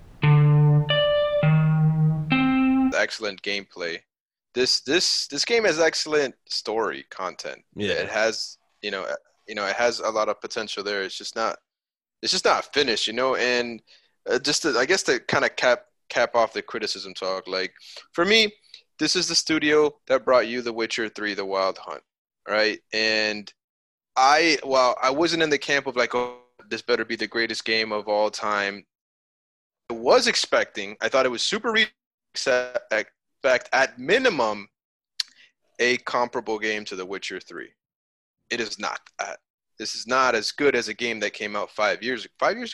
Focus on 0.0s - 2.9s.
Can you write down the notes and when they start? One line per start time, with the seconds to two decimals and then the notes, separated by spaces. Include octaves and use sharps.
0.23 D3
0.90 D5
1.43 D#3
2.32 C4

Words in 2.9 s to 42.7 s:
excellent gameplay. This this this game has excellent story content. Yeah. it has you know you know it has a lot of potential there. It's just not it's just not finished, you know. And uh, just to, I guess to kind of cap cap off the criticism talk, like for me, this is the studio that brought you The Witcher Three: The Wild Hunt, right? And I well, I wasn't in the camp of like, oh, this better be the greatest game of all time. I was expecting. I thought it was super expect at minimum a comparable game to The Witcher Three. It is not that. This is not as good as a game that came out five years five years